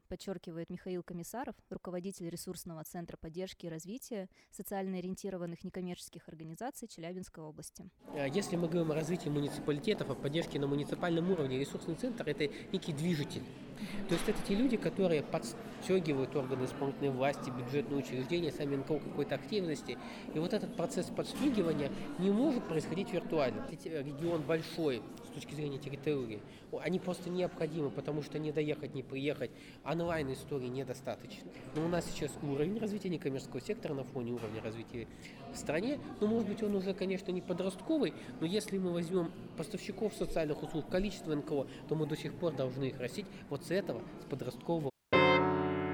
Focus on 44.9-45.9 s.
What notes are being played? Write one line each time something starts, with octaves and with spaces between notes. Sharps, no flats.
F#2 D3 F#3 C5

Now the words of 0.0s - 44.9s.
подчеркивает Михаил Комиссаров, руководитель ресурсного центра поддержки и развития социально ориентированных некоммерческих организаций Челябинской области. А если мы говорим о развитии муниципалитетов, о поддержке на муниципальном уровне, ресурсный центр– это некий движитель. То есть это те люди, которые подстегивают органы исполнительной власти, бюджетные учреждения, сами НКО какой-то активности. И вот этот процесс подстегивания не может происходить виртуально. Регион большой с точки зрения территории. Они просто необходимы, потому что не доехать, не приехать. Онлайн истории недостаточно. Но у нас сейчас уровень развития некоммерческого сектора на фоне уровня развития в стране, ну, может быть, он уже, конечно, не подростковый, но если мы возьмем поставщиков социальных услуг, количество НКО, то мы до сих пор должны их растить вот с этого, с подросткового